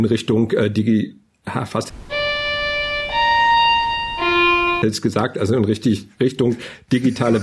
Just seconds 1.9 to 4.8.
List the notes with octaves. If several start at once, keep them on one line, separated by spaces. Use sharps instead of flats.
D5
A#5
F4